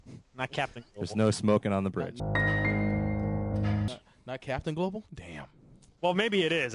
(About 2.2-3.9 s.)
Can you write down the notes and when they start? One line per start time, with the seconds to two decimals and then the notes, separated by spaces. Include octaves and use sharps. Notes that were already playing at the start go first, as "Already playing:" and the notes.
Already playing: G#1
2.35 D#3 A#6
2.64 G#3 C7
2.93 D#2
3.23 D#2
3.52 G#2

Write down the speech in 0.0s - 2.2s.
not Captain Global. There's no smoking on the not, bridge.